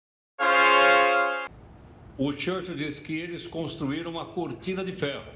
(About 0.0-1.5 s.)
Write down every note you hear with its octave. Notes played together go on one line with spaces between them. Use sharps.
C#4 F4 G#4 C5 C#5 F5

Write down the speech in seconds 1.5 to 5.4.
o Churchill disse que eles construíram uma cortina de ferro.